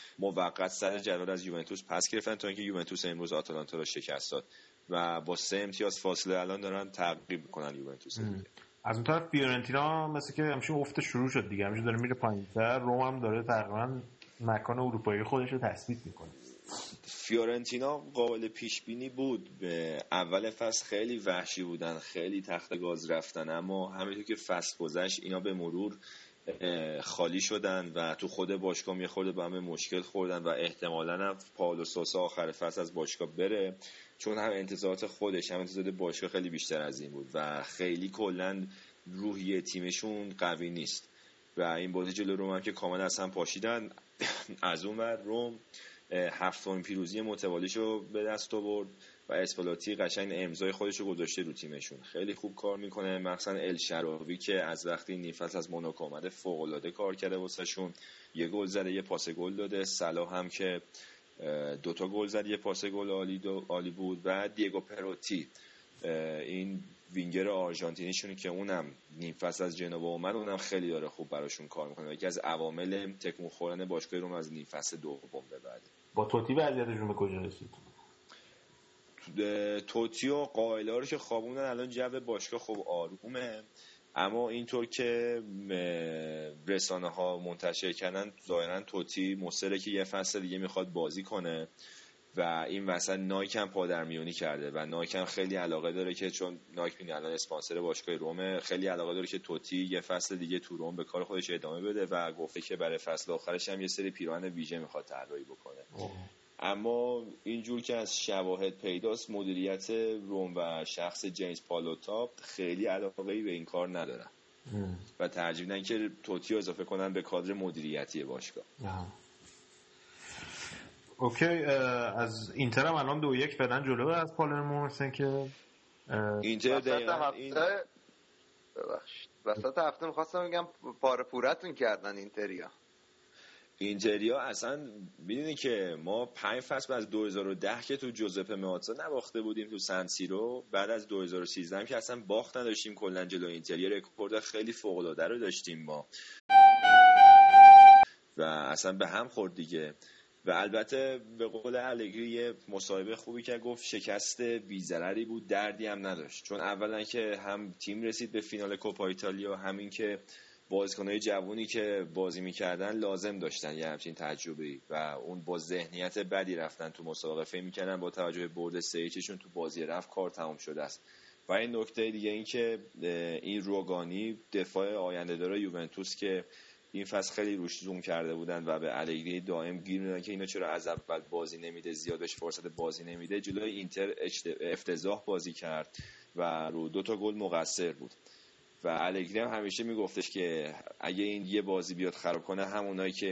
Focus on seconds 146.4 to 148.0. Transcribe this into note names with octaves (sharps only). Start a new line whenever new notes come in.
G5
F#5
G5
G5